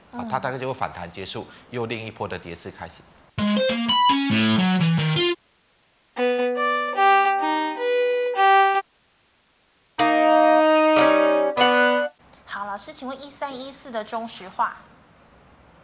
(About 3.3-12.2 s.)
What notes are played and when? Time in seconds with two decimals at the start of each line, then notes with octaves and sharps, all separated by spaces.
3.39 G#3
3.57 C5
3.69 A#3
3.89 B5
4.09 C#4
4.31 A2
4.59 F#3
4.81 E3
4.99 D#3
5.16 F4
6.17 B3
6.56 D5
6.95 G4
7.40 D#4
7.78 B4
8.36 G4
9.99 A#3 D#4
10.96 G3 A#3 C#4
11.57 B3 D4 F#5